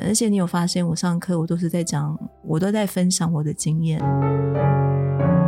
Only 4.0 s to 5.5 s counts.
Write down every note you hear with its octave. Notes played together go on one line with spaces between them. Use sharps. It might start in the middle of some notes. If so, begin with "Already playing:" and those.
Already playing: F#2 C#3
A4
F#2 C#3 D5
F2 D3 C#5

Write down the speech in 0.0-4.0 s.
嗯、而且你有发现，我上课我都是在讲，我都在分享我的经验。